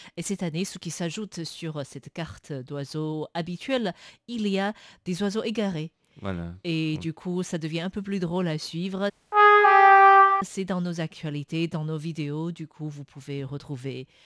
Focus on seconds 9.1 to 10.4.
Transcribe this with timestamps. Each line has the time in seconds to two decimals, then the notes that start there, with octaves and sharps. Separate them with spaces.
9.34 G#4
9.65 G4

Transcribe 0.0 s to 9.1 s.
Et cette année, ce qui s'ajoute sur cette carte d'oiseaux habituelle, il y a des oiseaux égarés. Voilà. Et du coup, ça devient un peu plus drôle à suivre.